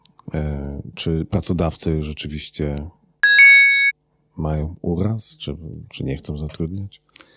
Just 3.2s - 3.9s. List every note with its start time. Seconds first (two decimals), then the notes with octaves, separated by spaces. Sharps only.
3.23 G#6
3.39 C#7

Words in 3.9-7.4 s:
mają uraz, czy, czy nie chcą zatrudniać?